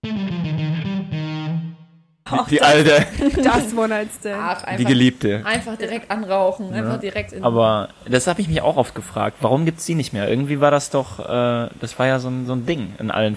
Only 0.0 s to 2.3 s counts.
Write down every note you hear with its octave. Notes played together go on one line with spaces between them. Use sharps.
A3
G3
F3
D#3
D#3
G3
D#3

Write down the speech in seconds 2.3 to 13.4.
Äh, Auch die, die das. alte, Das One-Night-Stand. Ach, einfach, die Geliebte. Einfach direkt anrauchen, einfach direkt in Aber das habe ich mich auch oft gefragt. Warum gibt's die nicht mehr? Irgendwie war das doch, äh, das war ja so ein, so ein Ding in allen